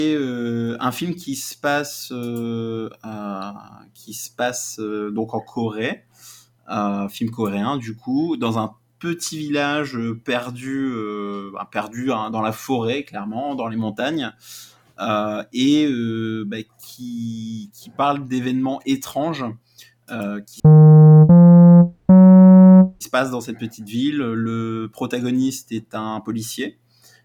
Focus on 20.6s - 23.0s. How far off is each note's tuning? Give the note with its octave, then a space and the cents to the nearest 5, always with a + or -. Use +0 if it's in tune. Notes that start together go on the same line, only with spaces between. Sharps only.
D#3 -15
F3 -15
F#3 +15